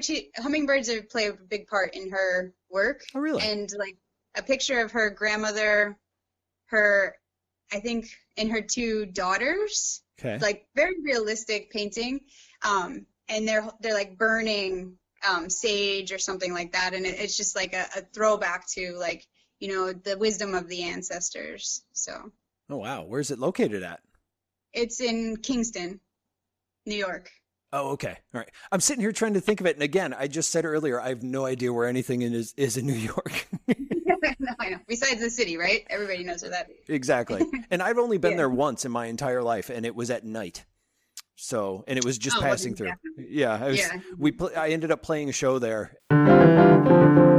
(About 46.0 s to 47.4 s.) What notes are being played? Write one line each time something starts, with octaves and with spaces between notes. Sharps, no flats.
D3
G3 C4 F4
E3
G3 D4 F4
D3
F3 C4
D3
F3 C4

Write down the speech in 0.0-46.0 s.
She, hummingbirds play a big part in her work. Oh, really? And like a picture of her grandmother, her, I think, and her two daughters. Okay. Like very realistic painting. Um, and they're they're like burning um, sage or something like that, and it, it's just like a, a throwback to like you know the wisdom of the ancestors. So. Oh wow, where's it located at? It's in Kingston. New York. Oh, okay. All right. I'm sitting here trying to think of it. And again, I just said earlier, I have no idea where anything is, is in New York. no, I know. Besides the city, right? Everybody knows where that is. exactly. And I've only been Yeah. there once in my entire life, and it was at night. So, and it was just Oh, passing through. Yeah. I was, Yeah. We, pl- I ended up playing a show there.